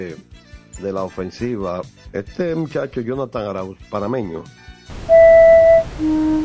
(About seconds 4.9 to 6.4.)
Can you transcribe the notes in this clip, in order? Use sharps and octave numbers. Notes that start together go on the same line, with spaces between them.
E5
D#4